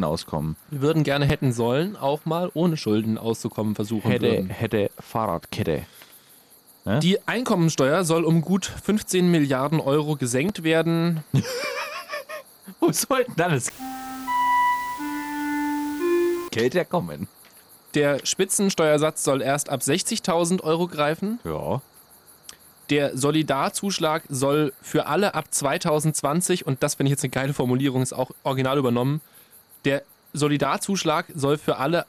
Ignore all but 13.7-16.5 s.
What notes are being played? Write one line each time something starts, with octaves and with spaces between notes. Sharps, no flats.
C4
B5
D4
F4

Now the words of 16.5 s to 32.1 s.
Geld herkommen? Der Spitzensteuersatz soll erst ab 60.000 Euro greifen. Ja. Der Solidarzuschlag soll für alle ab 2020, und das finde ich jetzt eine geile Formulierung, ist auch original übernommen, der Solidarzuschlag soll für alle